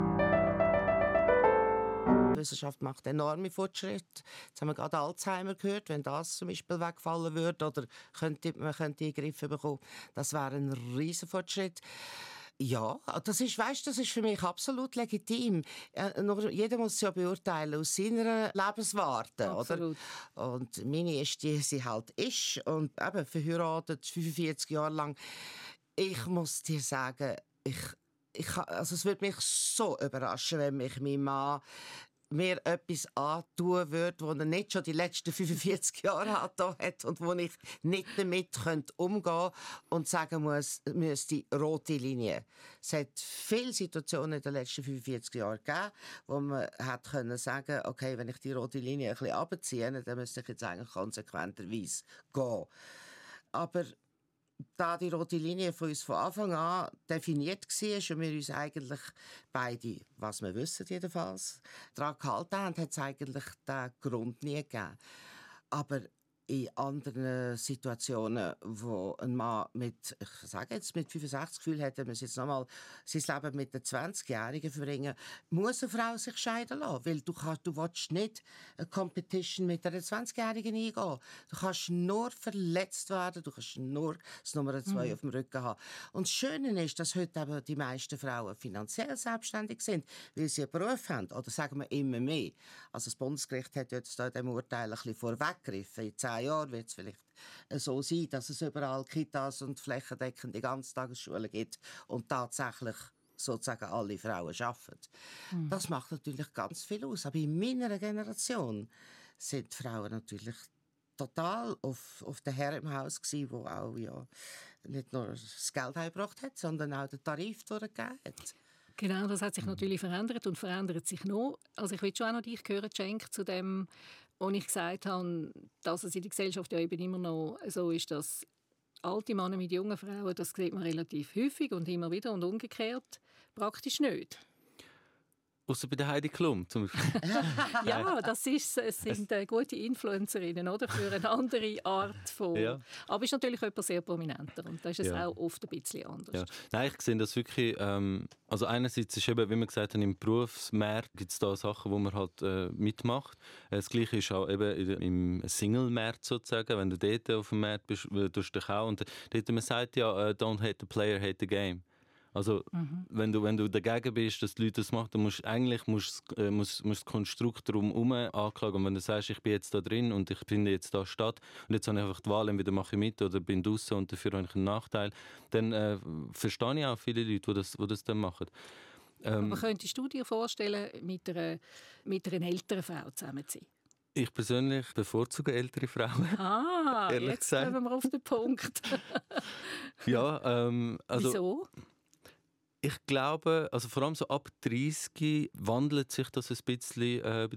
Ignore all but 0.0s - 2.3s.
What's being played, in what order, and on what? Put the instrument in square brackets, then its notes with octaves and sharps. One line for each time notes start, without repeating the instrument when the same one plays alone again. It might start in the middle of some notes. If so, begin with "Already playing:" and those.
Already playing: [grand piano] A1 G2 E3
D5
E5
D5
E5
D5
E5
D5
E5
B4 D5
A4 C5
B1 B2 G3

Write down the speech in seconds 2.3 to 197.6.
Wissenschaft macht enorme Fortschritte. Jetzt haben wir gerade Alzheimer gehört. Wenn das zum Beispiel wegfallen würde oder könnte, man könnte Eingriffe bekommen, das wäre ein riesen Fortschritt. Ja, das ist, weißt, das ist für mich absolut legitim. Äh, jeder muss es ja beurteilen aus seiner Lebenswarte, absolut. oder? Und meine ist, die sie halt ist und eben verheiratet 45 Jahre lang. Ich muss dir sagen, ich ich, also es würde mich so überraschen, wenn mich mein Mann mir etwas antun würde, das er nicht schon die letzten 45 Jahre hat und wo ich nicht damit umgehen könnte und sagen muss, müsste rote Linie. Es hat viele Situationen in den letzten 45 Jahren gegeben, wo man hat können sagen, okay, wenn ich die rote Linie ein bisschen abziehe, dann müsste ich jetzt eigentlich konsequenterweise gehen. Aber da die rote Linie von uns von Anfang an definiert war und wir uns eigentlich beide, was wir wissen jedenfalls, daran gehalten haben, hat es eigentlich den Grund nie gegeben. Aber in anderen Situationen, wo ein Mann mit, ich sage jetzt, mit 65 Gefühl er muss jetzt nochmal sein Leben mit den 20-Jährigen verbringen, muss eine Frau sich scheiden lassen, weil du, kannst, du willst nicht eine Competition mit einer 20-Jährigen eingehen. Du kannst nur verletzt werden, du kannst nur das Nummer 2 mhm. auf dem Rücken haben. Und das Schöne ist, dass heute eben die meisten Frauen finanziell selbstständig sind, weil sie einen Beruf haben, oder sagen wir immer mehr. Also das Bundesgericht hat jetzt da dem Urteil ein bisschen vorweggegriffen. In zehn Jahren wird es vielleicht so sein, dass es überall Kitas und flächendeckende Ganztagesschulen gibt und tatsächlich sozusagen alle Frauen arbeiten. Mhm. Das macht natürlich ganz viel aus. Aber in meiner Generation sind Frauen natürlich total auf, auf den Herr im Haus gsi, wo auch ja nicht nur das Geld heimgebracht hat, sondern auch den Tarif durchgegeben hat. Genau, das hat sich natürlich verändert und verändert sich noch. Also ich will schon auch noch dich hören, Cenk, zu dem, was ich gesagt habe, dass es in der Gesellschaft ja eben immer noch so ist, dass alte Männer mit jungen Frauen, das sieht man relativ häufig und immer wieder und umgekehrt praktisch nicht. Außer bei der Heidi Klum zum Beispiel. ja, das ist, es sind äh, gute Influencerinnen oder? für eine andere Art von... Ja. Aber ist natürlich jemand sehr prominenter und da ist es ja. auch oft ein bisschen anders. Ja. Nein, ich sehe das wirklich... Ähm, also einerseits ist eben, wie wir gesagt haben, im Berufsmarkt gibt es da Sachen, wo man halt äh, mitmacht. Das Gleiche ist auch eben im Single-Markt sozusagen. Wenn du dort auf dem Markt bist, tust du dich auch... Und dort, man sagt ja, don't hate the player, hate the game. Also, mhm. wenn, du, wenn du dagegen bist, dass die Leute das machen, dann musst eigentlich musst, äh, musst, musst das Konstrukt drumherum anklagen. Und wenn du sagst, ich bin jetzt da drin und ich finde jetzt da statt und jetzt habe ich einfach die Wahl, entweder mache ich mit oder bin draußen und dafür habe ich einen Nachteil, dann äh, verstehe ich auch viele Leute, die das, die das dann machen. Ähm, Aber könntest du dir vorstellen, mit einer, mit einer älteren Frau zusammen zu sein? Ich persönlich bevorzuge ältere Frauen. Ah, jetzt kommen wir auf den Punkt. ja, ähm, also... Wieso? Ich glaube, also vor allem so ab 30 wandelt sich das ein bisschen äh, bei